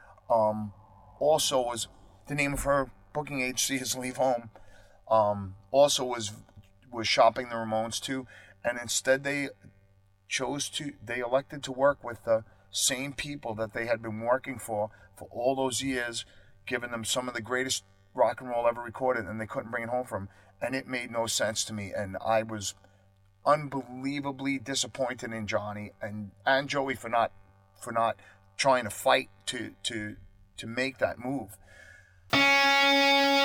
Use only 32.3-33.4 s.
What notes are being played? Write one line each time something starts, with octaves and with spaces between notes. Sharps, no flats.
C#4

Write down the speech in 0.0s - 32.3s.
um, also was the name of her booking agency is Leave Home. Um, also was was shopping the Ramones too, and instead they chose to they elected to work with the same people that they had been working for for all those years, giving them some of the greatest rock and roll ever recorded, and they couldn't bring it home from. And it made no sense to me, and I was unbelievably disappointed in Johnny and and Joey for not for not trying to fight to to to make that move.